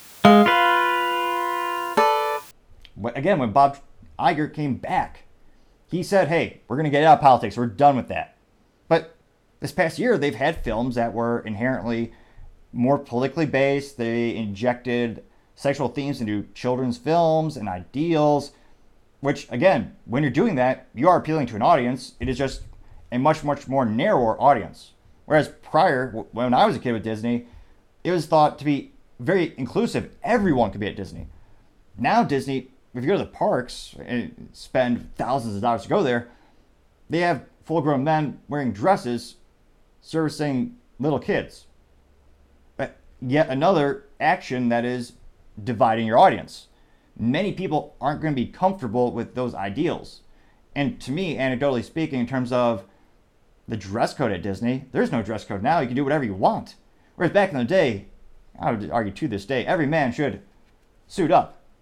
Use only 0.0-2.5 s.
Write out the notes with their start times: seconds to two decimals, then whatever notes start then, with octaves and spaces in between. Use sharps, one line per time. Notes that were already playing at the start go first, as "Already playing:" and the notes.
0.25 G#3 F5
0.46 F4 B4
1.97 A4 B4 D5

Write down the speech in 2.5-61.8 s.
again, when Bob Iger came back, he said, hey, we're going to get out of politics. We're done with that. But this past year, they've had films that were inherently more politically based. They injected sexual themes into children's films and ideals, which, again, when you're doing that, you are appealing to an audience. It is just a much, much more narrower audience. Whereas prior, when I was a kid with Disney, it was thought to be very inclusive. Everyone could be at Disney. Now, Disney, if you go to the parks and spend thousands of dollars to go there, they have full grown men wearing dresses servicing little kids. But yet another action that is dividing your audience. Many people aren't going to be comfortable with those ideals. And to me, anecdotally speaking, in terms of the dress code at Disney, there's no dress code now. You can do whatever you want. Whereas back in the day, I would argue to this day, every man should suit up.